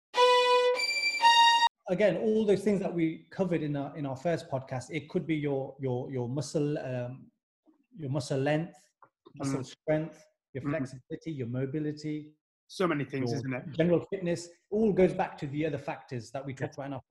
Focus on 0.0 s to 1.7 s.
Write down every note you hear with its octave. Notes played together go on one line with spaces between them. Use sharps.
B4
D7
A#5